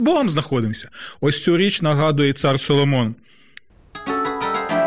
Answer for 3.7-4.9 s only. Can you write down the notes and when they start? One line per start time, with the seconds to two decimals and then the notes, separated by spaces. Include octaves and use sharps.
3.95 G#4
4.06 C#4 F#4 A4
4.25 F#4 G#4 B4
4.40 G3 A4 A#4 D#5
4.54 G#4 C5 F5 F#5
4.69 F3 F#3 A3 D4 E4 G4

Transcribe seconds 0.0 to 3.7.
Богом знаходимося. Ось цю річ нагадує цар Соломон.